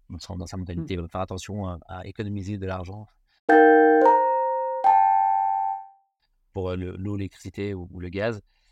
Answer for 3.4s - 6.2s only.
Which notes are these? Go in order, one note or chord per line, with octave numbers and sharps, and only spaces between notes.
D#4 A#4 F5 G5 G6 A6
C5 A#5
G5 A5